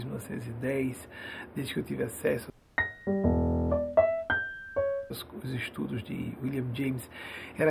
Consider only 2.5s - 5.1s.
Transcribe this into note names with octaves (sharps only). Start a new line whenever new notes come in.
A#6
G3
E1
D5
E5
G6
C#5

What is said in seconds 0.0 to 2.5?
1910, desde que eu tive acesso